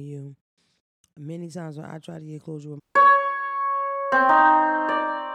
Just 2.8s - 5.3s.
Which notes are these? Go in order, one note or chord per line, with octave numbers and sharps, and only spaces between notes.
C#5
C4
D#4
D5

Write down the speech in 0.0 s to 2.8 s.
you. Many times when I try to get closure with